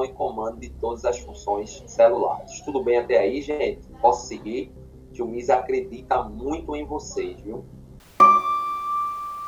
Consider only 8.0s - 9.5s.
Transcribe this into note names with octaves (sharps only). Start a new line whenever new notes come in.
D6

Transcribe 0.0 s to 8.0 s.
e comando de todas as funções celulares. Tudo bem até aí, gente? Posso seguir? Que o MIS acredita muito em vocês, viu?